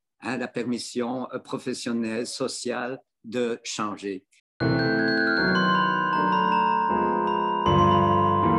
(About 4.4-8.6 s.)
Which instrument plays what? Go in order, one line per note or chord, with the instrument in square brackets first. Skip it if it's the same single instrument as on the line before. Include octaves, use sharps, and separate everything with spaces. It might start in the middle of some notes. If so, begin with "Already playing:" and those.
[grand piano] C3 E3 A3 [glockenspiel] F#6
[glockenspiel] G6
F#6 G#6
G6
F#6
F6
[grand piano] D#3 F#3 B3 [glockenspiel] F#6
[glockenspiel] C6
B5
[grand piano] F#3 A3 D4 [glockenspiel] A#5
[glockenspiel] B5
A#5
[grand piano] F3 G#3 B3
[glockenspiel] B5
[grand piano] G2 D3 F3 [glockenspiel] C6
[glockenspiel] C6
B5
[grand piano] E3 G3 A#3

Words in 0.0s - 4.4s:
hein, la permission euh, professionnelle, sociale de changer.